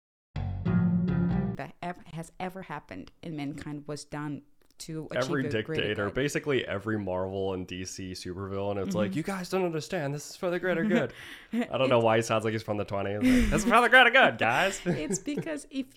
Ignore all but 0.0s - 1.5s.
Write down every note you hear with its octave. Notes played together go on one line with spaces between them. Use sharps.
F#1
G1 A2 F3 F#3
G1 C#3 F3
A#1 E3 G3